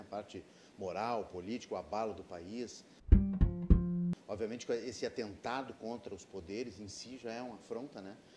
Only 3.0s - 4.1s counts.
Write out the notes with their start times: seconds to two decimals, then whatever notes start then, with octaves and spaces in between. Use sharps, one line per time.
3.12 G3
3.41 F3
3.70 F3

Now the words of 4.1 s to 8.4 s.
Obviamente, esse atentado contra os poderes em si já é uma afronta, né?